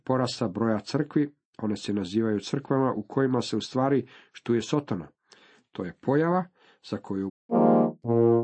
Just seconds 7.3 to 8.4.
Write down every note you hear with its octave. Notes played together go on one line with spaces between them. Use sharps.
D#3 F3 G3 G#3 A#3
A#2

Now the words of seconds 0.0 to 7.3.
porasta broja crkvi, one se nazivaju crkvama u kojima se u stvari štuje sotona. To je pojava za koju